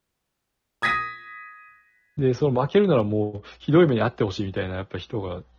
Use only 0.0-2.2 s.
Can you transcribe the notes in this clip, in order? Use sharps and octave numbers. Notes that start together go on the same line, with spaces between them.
D#6 G#6 A#6 B6 D#7